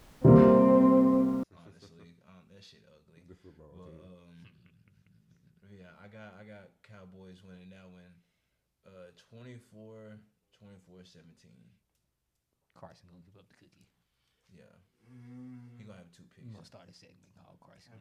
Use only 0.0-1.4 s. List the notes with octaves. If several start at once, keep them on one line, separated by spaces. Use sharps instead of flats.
C3 G3 A#3 C4